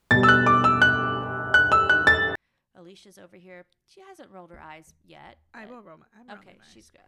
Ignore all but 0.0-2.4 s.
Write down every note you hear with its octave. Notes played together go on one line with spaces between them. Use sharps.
B2 G3 A6
E6
F#6
D6
E6
F#6
F#6
E6
F#6
A6